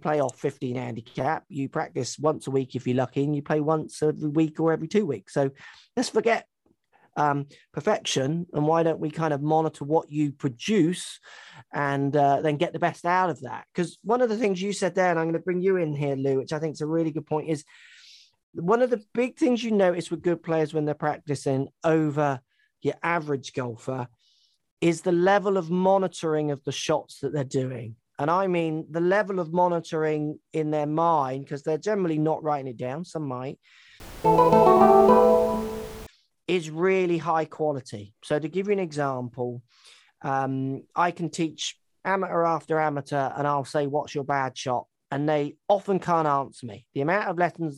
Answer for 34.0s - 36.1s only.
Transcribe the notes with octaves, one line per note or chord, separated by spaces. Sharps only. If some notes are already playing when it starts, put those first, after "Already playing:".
E3 A4
B4
A3 A4
F#4
A3 G4
A3 B4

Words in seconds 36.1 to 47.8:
is really high quality. So, to give you an example, um, I can teach amateur after amateur, and I'll say, What's your bad shot? And they often can't answer me. The amount of lessons